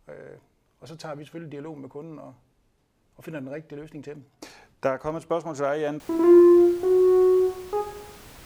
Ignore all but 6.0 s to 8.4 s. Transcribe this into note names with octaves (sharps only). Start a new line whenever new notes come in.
E4
E4
F4
F#4
G#4